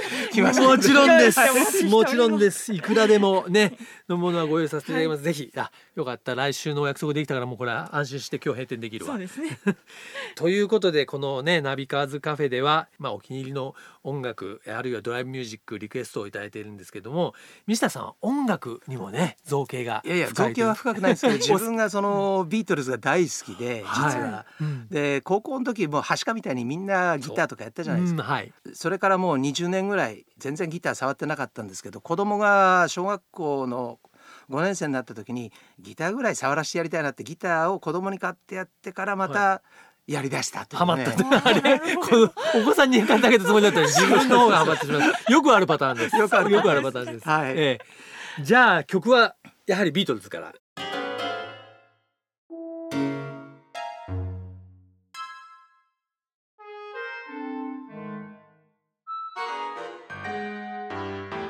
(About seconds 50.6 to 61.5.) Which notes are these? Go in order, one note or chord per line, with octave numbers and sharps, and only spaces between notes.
D#4 G4 G#4
A2 G#3 B3 C#4 B4
A2 F4 G#4 C5 E5 F#5
E4
C#3 A#3
E5 F5 G#5 A#5
F#2
C6 E6 G#6
G#4
A#4 C5
C4 D4 A4
G#2 D#3 G#3 A3
E6
A#3 F#4 A#5
B3 D4 G#4
E2 A#2
G1 G6
G#3 F#5 A#6 D7
G2 G3 E4
E2 A2 E4 G4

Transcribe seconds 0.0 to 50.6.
来ます。もちろんです。もちろんです。いくらでもね飲むものはご用意させていただきます、ぜひ。あよかった来週のお約束できたからもうこれは安心して今日閉店できるわ。そうですね。ということでこのねナビカーズカフェでは、まあ、お気に入りの音楽あるいはドライブミュージックリクエストをいただいているんですけども西田さんは音楽にもね造形がいやいや深造形は深くないですけど 自分がそのビートルズが大好きで実はい。は、うん。で高校の時もうはしかみたいにみんなギターとかやったじゃないですか。うんはい。それからもう20年ぐらい全然ギター触ってなかったんですけど子供が小学校の 5年生になった時にギターぐらい触らせてやりたいなってギターを子供に買ってやってからまた やりだしたというね。ハマったんだ あれお子さんに買ってあげたつもりだったのに自分の方がハマってしまう。よくあるパターンです。よくあるよくあるパターンです、はい。ええじゃあ曲はやはりビートルズから。